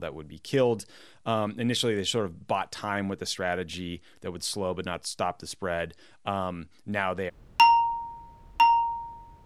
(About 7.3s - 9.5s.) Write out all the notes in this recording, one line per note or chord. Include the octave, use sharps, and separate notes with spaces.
A#5
A#5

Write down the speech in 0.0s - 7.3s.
that would be killed. Um, initially, they sort of bought time with a strategy that would slow but not stop the spread. Um, now they